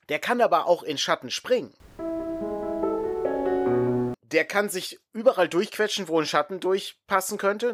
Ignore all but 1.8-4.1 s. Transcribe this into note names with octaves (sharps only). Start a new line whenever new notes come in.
E4
E4
G#3
E4
A4
F#4
C#4
F#4
B2
B2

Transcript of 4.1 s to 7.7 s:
Der kann sich überall durchquetschen, wo ein Schatten durchpassen könnte.